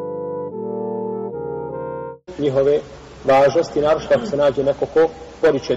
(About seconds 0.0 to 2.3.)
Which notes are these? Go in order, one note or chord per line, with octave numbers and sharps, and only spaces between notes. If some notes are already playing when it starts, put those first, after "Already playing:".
Already playing: G2 D3 F3 A4 B4
A#2 G3 A#3 G4 A4
D#2 C#3 F3 G#4 A#4
A#4 C5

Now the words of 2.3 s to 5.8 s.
njihove važnosti, naravno ako se nađe neko ko poriče